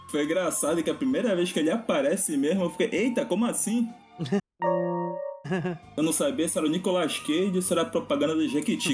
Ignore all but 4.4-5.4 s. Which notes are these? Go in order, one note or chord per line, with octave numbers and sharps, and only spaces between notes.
F3 C#5 D5 A#5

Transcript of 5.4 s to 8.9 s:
eu não sabia se era o Nicolas Cage ou se era a propaganda do Jequiti